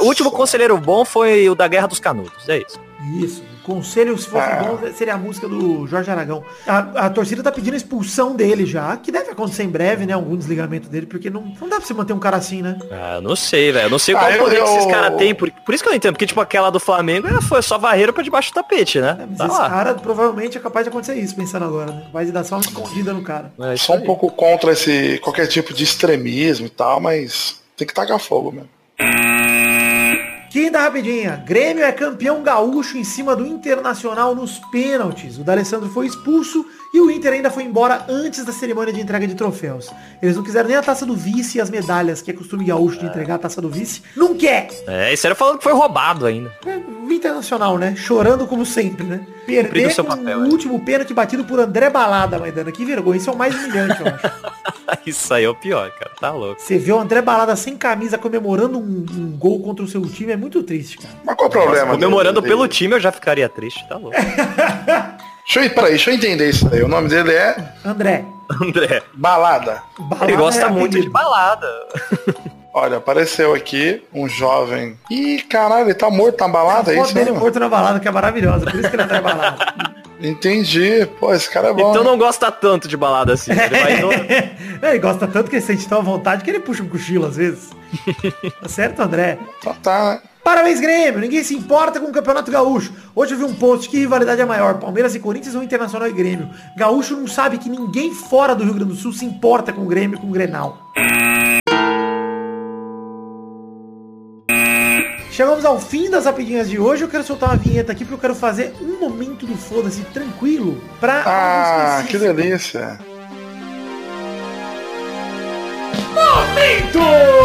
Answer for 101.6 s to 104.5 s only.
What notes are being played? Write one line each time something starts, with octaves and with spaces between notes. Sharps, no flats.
A2 A#4